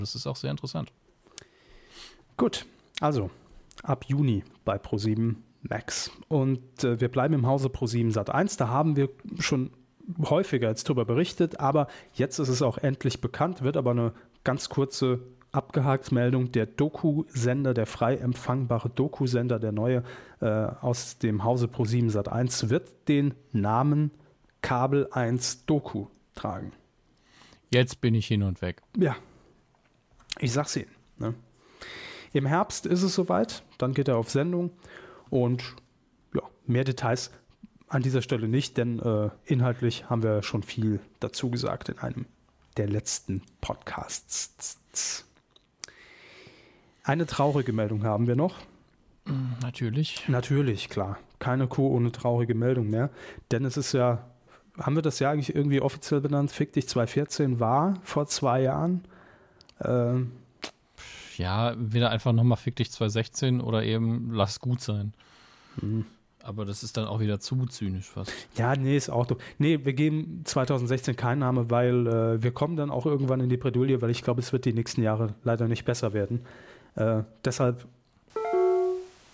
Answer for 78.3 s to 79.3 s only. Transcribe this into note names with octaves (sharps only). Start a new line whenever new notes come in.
A4
F5
F#4